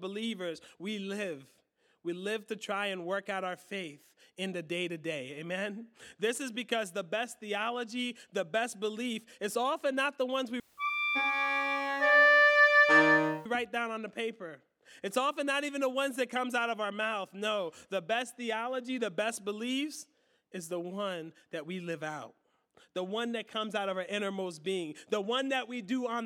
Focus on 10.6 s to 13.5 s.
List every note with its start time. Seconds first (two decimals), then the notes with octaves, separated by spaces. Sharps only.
10.80 D6
11.16 C#4
12.01 D5
12.89 D#3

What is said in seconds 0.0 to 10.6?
believers, we live. We live to try and work out our faith in the day to day. Amen? This is because the best theology, the best belief, is often not the ones we